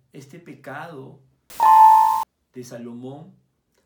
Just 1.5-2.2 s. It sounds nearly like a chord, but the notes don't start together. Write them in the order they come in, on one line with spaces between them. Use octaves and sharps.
A#5 A5 C6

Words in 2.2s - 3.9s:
de Salomón